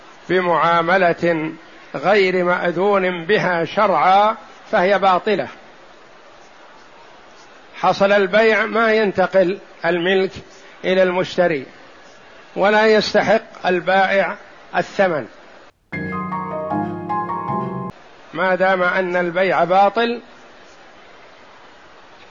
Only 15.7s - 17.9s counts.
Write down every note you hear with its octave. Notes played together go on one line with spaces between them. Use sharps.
G#1 F#2 D#3 G#6 C7
C6 D#6
A#5 C#6
D#5
G#1 G#2 F3 F5 G#5
G#5 C6
A#5 C#6
C#2 C3 F#3 G#5 C6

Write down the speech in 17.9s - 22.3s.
ما دام أن البيع باطل